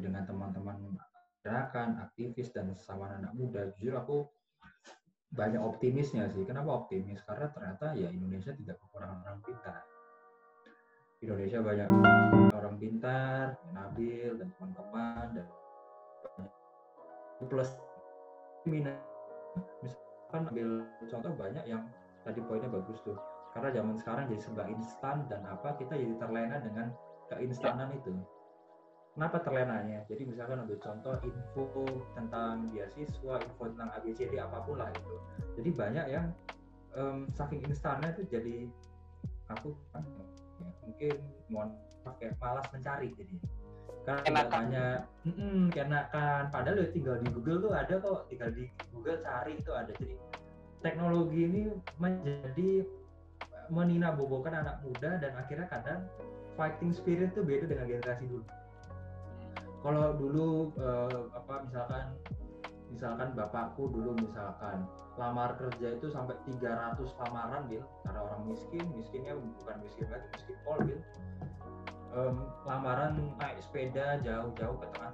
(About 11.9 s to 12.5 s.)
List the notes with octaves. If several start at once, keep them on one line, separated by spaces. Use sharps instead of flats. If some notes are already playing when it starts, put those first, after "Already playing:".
Already playing: A2 G3
F5 F6
A2 G3